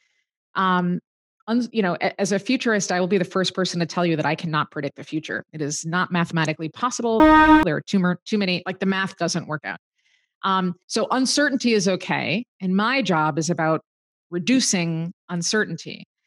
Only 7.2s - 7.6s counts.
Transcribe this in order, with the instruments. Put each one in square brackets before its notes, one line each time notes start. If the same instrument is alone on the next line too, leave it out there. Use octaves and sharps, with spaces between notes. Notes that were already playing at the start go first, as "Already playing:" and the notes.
Already playing: [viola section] D#4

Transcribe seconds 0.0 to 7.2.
Um, you know, as a futurist, I will be the first person to tell you that I cannot predict the future. It is not mathematically possible.